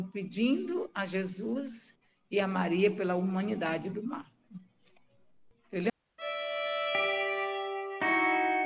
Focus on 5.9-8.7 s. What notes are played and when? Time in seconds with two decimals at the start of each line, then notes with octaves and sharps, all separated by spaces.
6.19 D5 E5
6.95 G4
8.02 D#4 E4 F#4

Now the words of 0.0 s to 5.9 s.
pedindo a Jesus e a Maria pela humanidade do mar. Ele